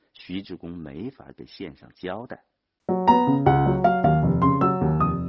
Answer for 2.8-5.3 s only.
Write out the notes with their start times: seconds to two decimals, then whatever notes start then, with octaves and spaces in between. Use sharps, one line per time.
2.89 F#3
3.08 B3 A#5
3.27 C#3
3.46 C#2 F#5
3.66 F#3
3.84 F#3 F5
4.04 D#2 F5
4.23 F1
4.42 C#3 C6
4.61 F#3 E6
4.81 D#2
5.00 F1 D#6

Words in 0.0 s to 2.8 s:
徐志功没法给县上交代。